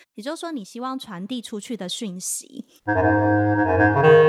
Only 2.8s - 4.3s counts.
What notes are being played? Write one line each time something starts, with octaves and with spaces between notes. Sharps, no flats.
G#2
F#2
G#2
G#2
F#2
G#2
C#3
D#3